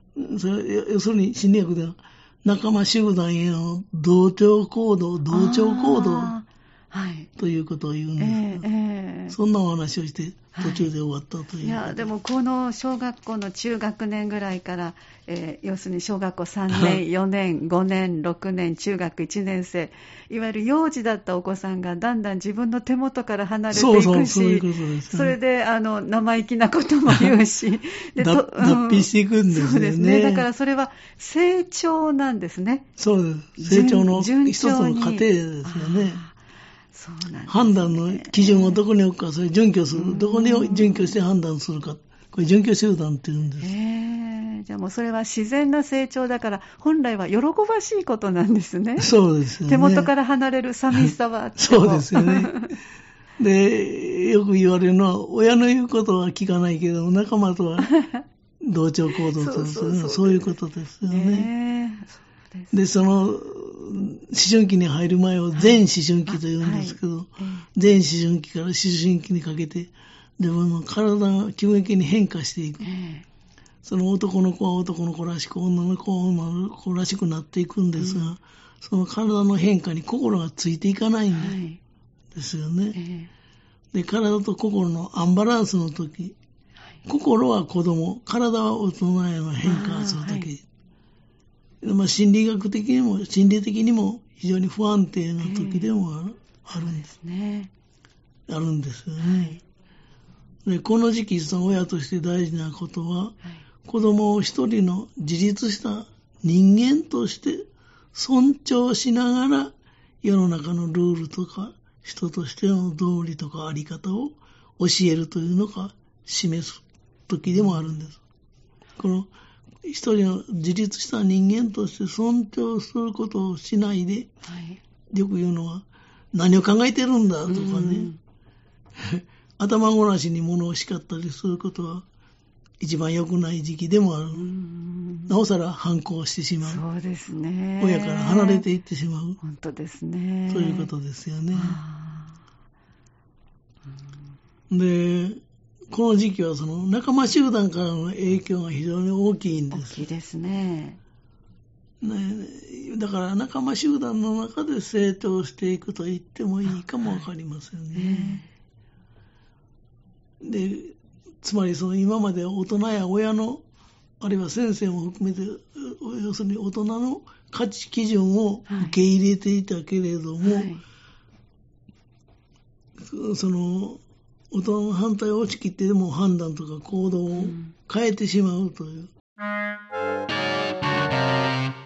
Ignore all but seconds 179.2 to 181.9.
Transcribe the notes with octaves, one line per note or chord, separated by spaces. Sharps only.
G#3
G2 A4 C5 F5 G#5
C#3 F#3 A#3 D#4 G#4 D5
C#2 F#2 D3 F#3 F#4 A5
C3 D#5 F5 A#5